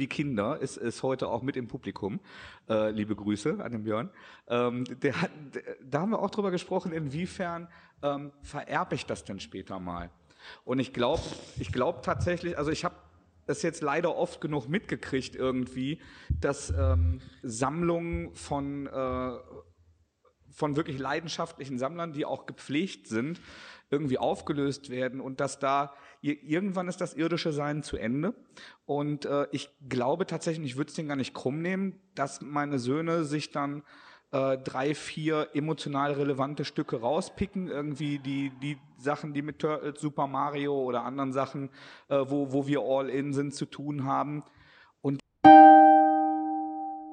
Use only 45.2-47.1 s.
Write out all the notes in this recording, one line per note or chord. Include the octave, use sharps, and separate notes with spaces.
D#4 G5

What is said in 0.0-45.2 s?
die Kinder, ist, ist heute auch mit im Publikum. Äh, liebe Grüße an den Björn. Ähm, der hat, der, da haben wir auch drüber gesprochen, inwiefern ähm, vererbe ich das denn später mal. Und ich glaube, ich glaube tatsächlich, also ich habe es jetzt leider oft genug mitgekriegt irgendwie, dass ähm, Sammlungen von äh, von wirklich leidenschaftlichen Sammlern, die auch gepflegt sind, irgendwie aufgelöst werden und dass da irgendwann ist das irdische Sein zu Ende. Und äh, ich glaube tatsächlich, ich würde es denen gar nicht krumm nehmen, dass meine Söhne sich dann äh, drei, vier emotional relevante Stücke rauspicken, irgendwie die die Sachen, die mit Turtles, Super Mario oder anderen Sachen, äh, wo wo wir all in sind, zu tun haben. Und